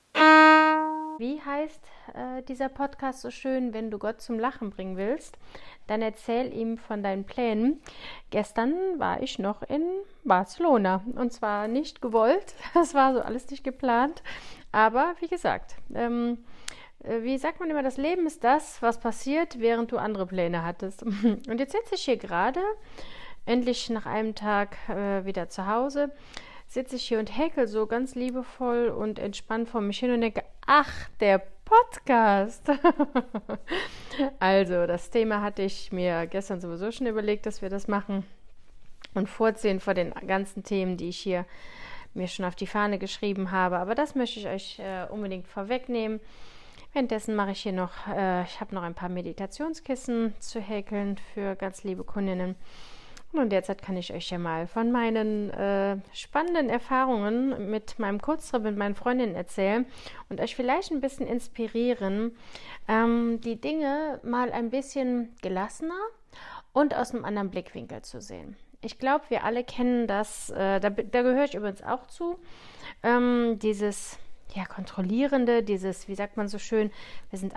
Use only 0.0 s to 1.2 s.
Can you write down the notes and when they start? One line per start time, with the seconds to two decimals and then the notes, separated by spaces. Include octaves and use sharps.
0.15 D#4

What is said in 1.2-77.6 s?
wie heißt äh, dieser Podcast so schön, wenn du Gott zum Lachen bringen willst, dann erzähl ihm von deinen Plänen. Gestern war ich noch in Barcelona und zwar nicht gewollt, das war so alles nicht geplant. Aber wie gesagt, ähm, äh, wie sagt man immer, das Leben ist das, was passiert, während du andere Pläne hattest. Und jetzt sitze ich hier gerade, endlich nach einem Tag äh, wieder zu Hause sitze ich hier und häkel so ganz liebevoll und entspannt vor mich hin und denke, ach, der Podcast. also, das Thema hatte ich mir gestern sowieso schon überlegt, dass wir das machen und vorziehen vor den ganzen Themen, die ich hier mir schon auf die Fahne geschrieben habe. Aber das möchte ich euch äh, unbedingt vorwegnehmen. Währenddessen mache ich hier noch, äh, ich habe noch ein paar Meditationskissen zu häkeln für ganz liebe Kundinnen. Und derzeit kann ich euch ja mal von meinen äh, spannenden Erfahrungen mit meinem Kurztrip mit meinen Freundinnen erzählen und euch vielleicht ein bisschen inspirieren, ähm, die Dinge mal ein bisschen gelassener und aus einem anderen Blickwinkel zu sehen. Ich glaube, wir alle kennen das, äh, da, da gehöre ich übrigens auch zu, ähm, dieses ja, Kontrollierende, dieses, wie sagt man so schön, wir sind